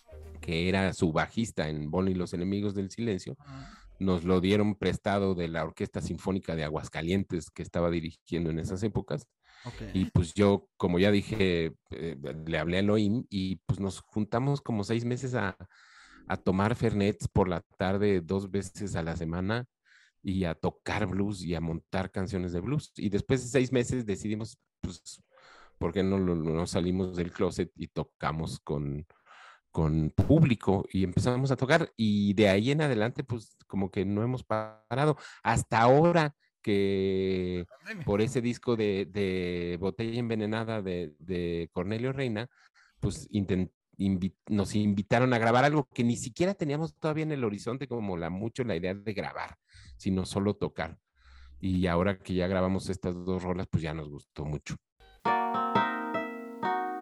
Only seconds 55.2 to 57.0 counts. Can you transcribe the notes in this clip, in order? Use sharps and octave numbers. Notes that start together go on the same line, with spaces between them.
A#3 F#4 D5
C4
D#4 A#4 C5 E5
E5
D#4 F#4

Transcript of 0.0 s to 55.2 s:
que era su bajista en Bon y los enemigos del silencio. Nos lo dieron prestado de la Orquesta Sinfónica de Aguascalientes que estaba dirigiendo en esas épocas. Y pues yo, como ya dije, eh, le hablé a Elohim y pues nos juntamos como seis meses a, a tomar Fernets por la tarde dos veces a la semana y a tocar blues y a montar canciones de blues. Y después de seis meses decidimos, pues, ¿por qué no, no salimos del closet y tocamos con, con público? Y empezamos a tocar y de ahí en adelante, pues, como que no hemos parado. Hasta ahora que por ese disco de, de Botella Envenenada de, de Cornelio Reina, pues invi- nos invitaron a grabar algo que ni siquiera teníamos todavía en el horizonte como la mucho la idea de grabar, sino solo tocar. Y ahora que ya grabamos estas dos rolas, pues ya nos gustó mucho.